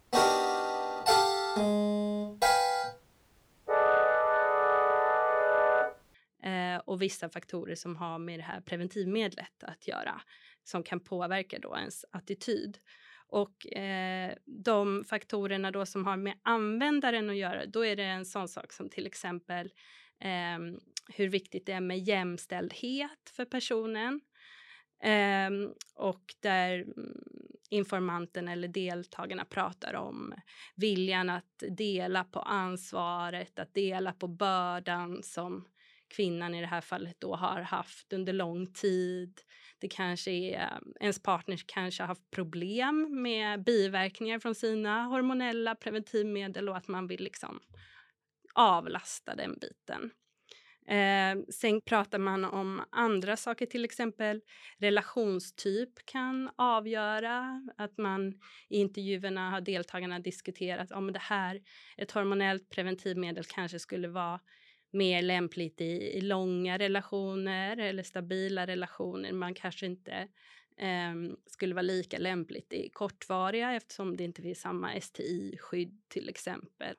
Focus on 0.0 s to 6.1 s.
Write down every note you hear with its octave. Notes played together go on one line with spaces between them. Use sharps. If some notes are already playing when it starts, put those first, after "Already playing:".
B3 D4 D#4 F#4 G4 A#4
G4 A4 F5 F#5 A5
G#3
B4 F5 G5 G#5
G#4 A4 B4 D5 D#5 F#5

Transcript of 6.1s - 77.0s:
eh, och vissa faktorer som har med det här preventivmedlet att göra som kan påverka då ens attityd. Och eh, de faktorerna då som har med användaren att göra, då är det en sån sak som till exempel eh, hur viktigt det är med jämställdhet för personen. Ehm, och där mm, informanten eller deltagarna pratar om viljan att dela på ansvaret, att dela på bördan som kvinnan i det här fallet då har haft under lång tid. Det kanske är ens partner kanske har haft problem med biverkningar från sina hormonella preventivmedel och att man vill liksom avlasta den biten. Eh, sen pratar man om andra saker, till exempel relationstyp kan avgöra. Att man i intervjuerna har deltagarna diskuterat om det här, ett hormonellt preventivmedel kanske skulle vara mer lämpligt i, i långa relationer eller stabila relationer. Man kanske inte eh, skulle vara lika lämpligt i kortvariga eftersom det inte finns samma STI-skydd till exempel.